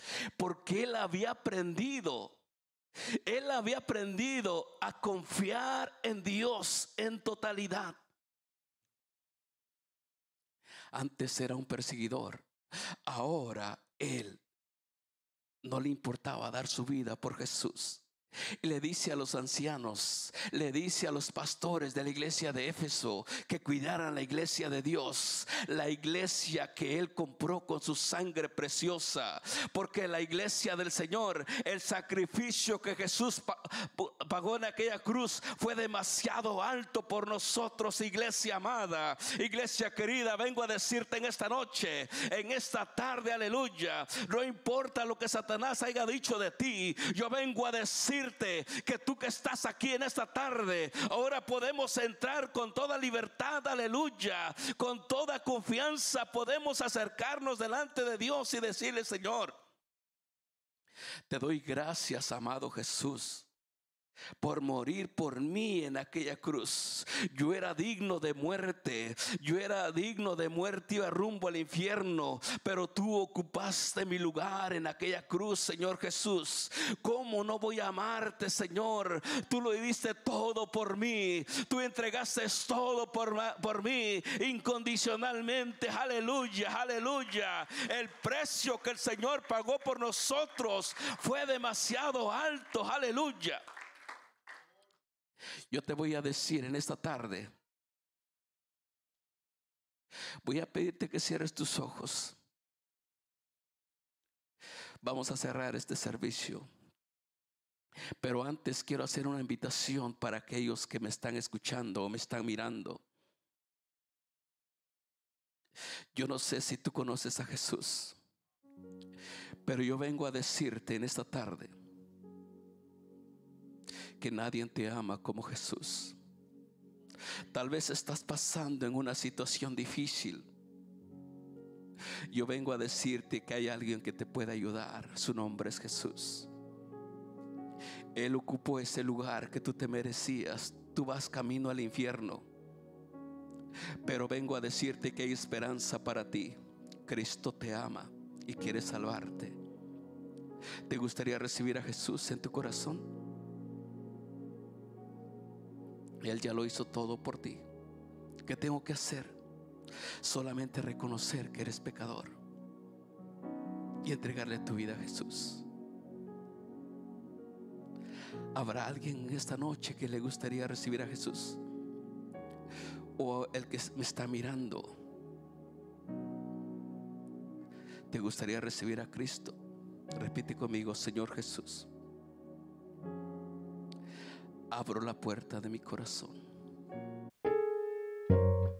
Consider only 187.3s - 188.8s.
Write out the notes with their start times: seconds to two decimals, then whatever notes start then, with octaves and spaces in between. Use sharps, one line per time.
187.45 G#4 A4
188.30 F#2 A#4 C5 C#5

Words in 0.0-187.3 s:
porque él había aprendido él había aprendido a confiar en Dios en totalidad. Antes era un perseguidor. Ahora él no le importaba dar su vida por Jesús. Le dice a los ancianos, le dice a los pastores de la iglesia de Éfeso que cuidaran la iglesia de Dios, la iglesia que Él compró con su sangre preciosa, porque la iglesia del Señor, el sacrificio que Jesús pagó en aquella cruz fue demasiado alto por nosotros, iglesia amada, iglesia querida, vengo a decirte en esta noche, en esta tarde, aleluya, no importa lo que Satanás haya dicho de ti, yo vengo a decir que tú que estás aquí en esta tarde, ahora podemos entrar con toda libertad, aleluya, con toda confianza, podemos acercarnos delante de Dios y decirle, Señor, te doy gracias, amado Jesús por morir por mí en aquella cruz. Yo era digno de muerte, yo era digno de muerte, iba rumbo al infierno, pero tú ocupaste mi lugar en aquella cruz, Señor Jesús. ¿Cómo no voy a amarte, Señor? Tú lo diste todo por mí, tú entregaste todo por, por mí incondicionalmente, aleluya, aleluya. El precio que el Señor pagó por nosotros fue demasiado alto, aleluya. Yo te voy a decir en esta tarde, voy a pedirte que cierres tus ojos. Vamos a cerrar este servicio. Pero antes quiero hacer una invitación para aquellos que me están escuchando o me están mirando. Yo no sé si tú conoces a Jesús, pero yo vengo a decirte en esta tarde que nadie te ama como Jesús. Tal vez estás pasando en una situación difícil. Yo vengo a decirte que hay alguien que te puede ayudar. Su nombre es Jesús. Él ocupó ese lugar que tú te merecías. Tú vas camino al infierno. Pero vengo a decirte que hay esperanza para ti. Cristo te ama y quiere salvarte. ¿Te gustaría recibir a Jesús en tu corazón? Él ya lo hizo todo por ti. ¿Qué tengo que hacer? Solamente reconocer que eres pecador y entregarle tu vida a Jesús. ¿Habrá alguien esta noche que le gustaría recibir a Jesús? o el que me está mirando, ¿te gustaría recibir a Cristo? Repite conmigo, Señor Jesús, abro la puerta de mi corazón.